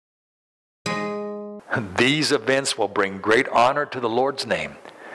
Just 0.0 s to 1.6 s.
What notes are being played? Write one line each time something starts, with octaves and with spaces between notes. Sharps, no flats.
G#3